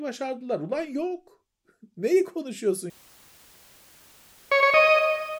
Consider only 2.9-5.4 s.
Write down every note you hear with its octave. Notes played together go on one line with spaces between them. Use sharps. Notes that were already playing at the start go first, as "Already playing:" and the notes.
C#5
C#5
D#5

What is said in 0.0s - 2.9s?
başardılar. Ulan yok. Neyi konuşuyorsun?